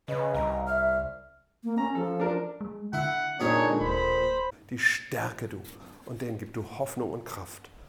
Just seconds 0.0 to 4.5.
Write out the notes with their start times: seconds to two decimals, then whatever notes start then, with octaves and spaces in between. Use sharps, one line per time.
0.08 C#3 B4 D#5
0.34 C2 A#5
0.67 E5 F6
1.64 A#3
1.78 C#4 A#5
1.95 F3 A4
2.20 D4 A#4
2.61 G#3
2.93 D3 E4 F#5
3.40 F2 A#2 G#3 D4 D#4 G#4 C#5
3.81 D1 C5 B5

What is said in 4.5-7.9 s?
die stärke du und denen gib du Hoffnung und Kraft